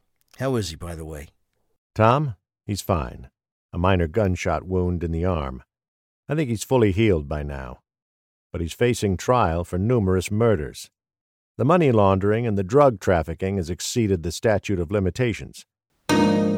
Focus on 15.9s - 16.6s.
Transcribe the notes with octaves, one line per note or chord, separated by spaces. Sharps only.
G#2 F3 A#3 D4 D#4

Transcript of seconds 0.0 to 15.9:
How is he, by the way? Tom? He's fine. A minor gunshot wound in the arm. I think he's fully healed by now. But he's facing trial for numerous murders. The money laundering and the drug trafficking has exceeded the statute of limitations,